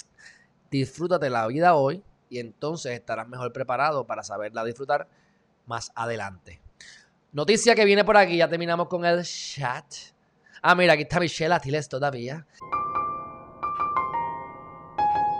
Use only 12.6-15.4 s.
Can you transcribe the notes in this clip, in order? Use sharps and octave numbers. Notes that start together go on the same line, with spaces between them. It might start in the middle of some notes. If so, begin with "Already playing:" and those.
Already playing: C6
D6
D6
D6
D6
C6
A#5
G#5
G#5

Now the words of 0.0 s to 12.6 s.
disfrútate la vida hoy y entonces estarás mejor preparado para saberla disfrutar más adelante. Noticia que viene por aquí, ya terminamos con el chat. Ah, mira, aquí está Michelle Atiles todavía.